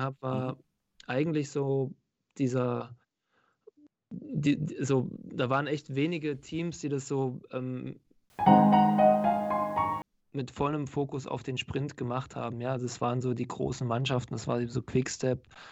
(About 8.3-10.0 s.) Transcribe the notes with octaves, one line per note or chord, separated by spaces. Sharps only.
G#5
D#3 G#3 C4 D#4 F#5 A#5
F#5 A#5
D#5 F#5
F5 G#5
G#5 C6
A#5 C#6